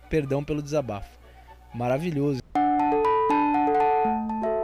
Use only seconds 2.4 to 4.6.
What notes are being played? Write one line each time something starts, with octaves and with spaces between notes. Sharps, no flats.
D4 F#5
A5
A4
B5
D4 A5
F#5
A4
F#5
A5
A3
A5
F#4 A4 E5